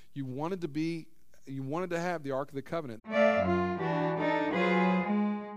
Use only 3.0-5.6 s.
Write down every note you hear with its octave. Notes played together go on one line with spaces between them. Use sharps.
A3 D5 E5 F5
F#2 F4
E3 D4 F#4 G4
D4 D#4 A4
F#3 F4 G#4 B4 C5
G#3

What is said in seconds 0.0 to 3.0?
You wanted to be you wanted to have the Ark of the Covenant.